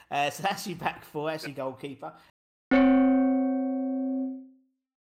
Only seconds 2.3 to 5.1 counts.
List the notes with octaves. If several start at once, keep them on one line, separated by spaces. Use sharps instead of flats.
C4 C#5 C#7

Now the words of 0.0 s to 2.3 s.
Uh, so that's your back four. That's your goalkeeper.